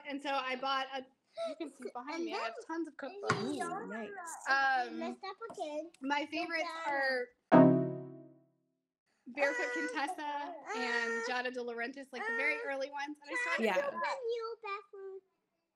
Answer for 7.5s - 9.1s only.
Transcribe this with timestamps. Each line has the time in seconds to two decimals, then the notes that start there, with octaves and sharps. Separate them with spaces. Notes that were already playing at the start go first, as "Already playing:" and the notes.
7.52 C#3 F3 C4 D#4 E4 F#4